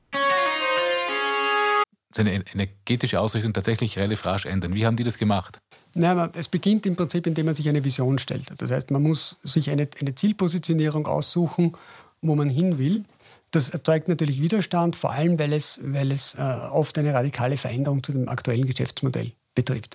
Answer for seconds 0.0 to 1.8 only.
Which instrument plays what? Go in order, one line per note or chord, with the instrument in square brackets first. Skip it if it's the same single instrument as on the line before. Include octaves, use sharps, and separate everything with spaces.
[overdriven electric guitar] C#4 [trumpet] C#5
[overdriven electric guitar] F#4
F4
D#4
[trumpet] C5
[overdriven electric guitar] F4
[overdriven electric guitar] C#4 [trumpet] G#4